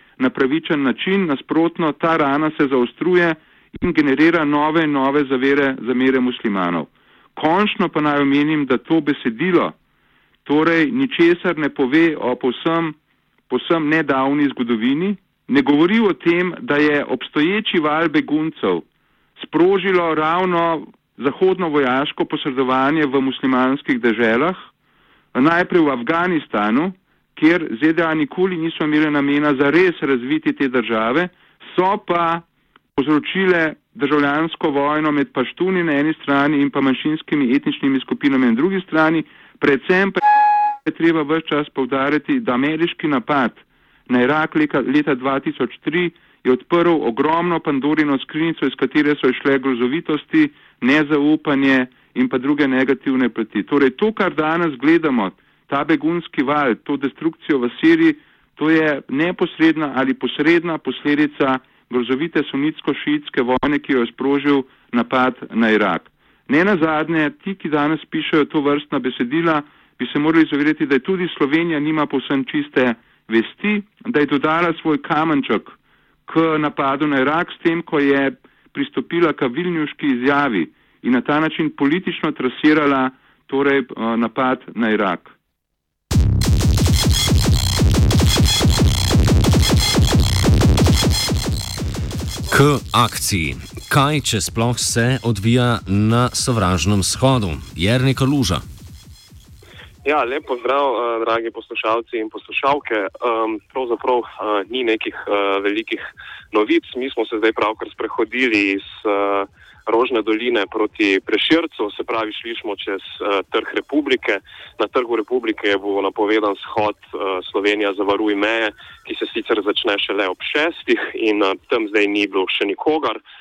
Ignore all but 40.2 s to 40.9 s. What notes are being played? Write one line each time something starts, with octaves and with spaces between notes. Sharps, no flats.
G#5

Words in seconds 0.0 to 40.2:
na pravičen način, nasprotno ta rana se zaostruje in generira nove in nove zavere, zamere muslimanov. Končno pa naj omenim, da to besedilo torej ničesar ne pove o posem, posem nedavni zgodovini, ne govori o tem, da je obstoječi val beguncev sprožilo ravno zahodno vojaško posredovanje v muslimanskih deželah, najprej v Afganistanu, kjer ZDA nikoli niso imeli namena za res razviti te države, so pa povzročile državljansko vojno med paštuni na eni strani in pa manjšinskimi etničnimi skupinami na drugi strani. Predvsem pa